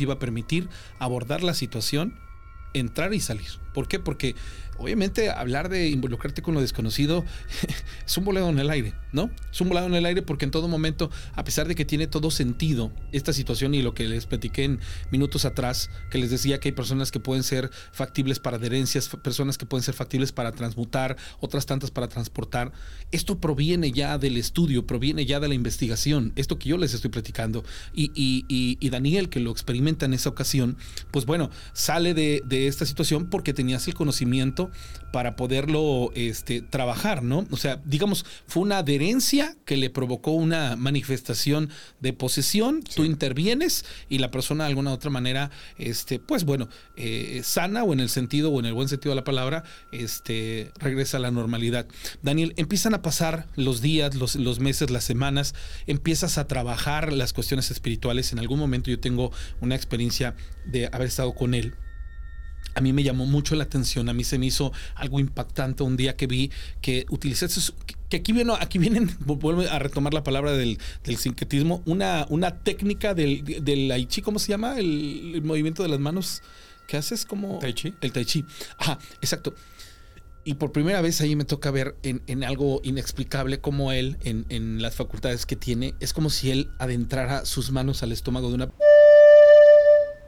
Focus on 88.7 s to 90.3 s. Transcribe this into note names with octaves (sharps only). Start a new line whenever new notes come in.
D5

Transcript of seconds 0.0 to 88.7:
iba a permitir abordar la situación, entrar y salir. ¿Por qué? Porque obviamente hablar de involucrarte con lo desconocido es un volado en el aire, ¿no? Es un volado en el aire porque en todo momento, a pesar de que tiene todo sentido esta situación y lo que les platiqué en minutos atrás, que les decía que hay personas que pueden ser factibles para adherencias, personas que pueden ser factibles para transmutar, otras tantas para transportar, esto proviene ya del estudio, proviene ya de la investigación, esto que yo les estoy platicando. Y, y, Daniel, que lo experimenta en esa ocasión, pues bueno, sale de esta situación porque tenías el conocimiento para poderlo este, trabajar, ¿no? O sea, digamos, fue una adherencia que le provocó una manifestación de posesión, tú intervienes y la persona de alguna otra manera, este, pues bueno, eh, sana o en el sentido o en el buen sentido de la palabra, este, regresa a la normalidad. Daniel, empiezan a pasar los días, los, los meses, las semanas, empiezas a trabajar las cuestiones espirituales. En algún momento yo tengo una experiencia de haber estado con él a mí me llamó mucho la atención, a mí se me hizo algo impactante un día que vi que utilizaste, que aquí, viene, aquí vienen, vuelvo a retomar la palabra del, del sincretismo, una, una técnica del, del Aichi, ¿cómo se llama? El, movimiento de las manos que haces como... Tai Chi. El Tai Chi. Ajá, exacto. Y por primera vez ahí me toca ver en, algo inexplicable como él, en, en, las facultades que tiene, es como si él adentrara sus manos al estómago de una